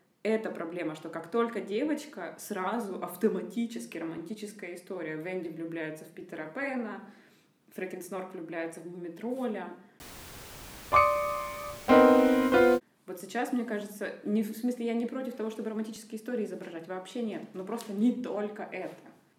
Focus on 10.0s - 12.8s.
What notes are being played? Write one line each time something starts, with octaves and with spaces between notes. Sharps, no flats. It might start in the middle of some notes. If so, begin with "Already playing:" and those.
D5 C6 D6 D#6 C#7
B3 C4 D#4 A#4 B4
B3 F4 B4 C5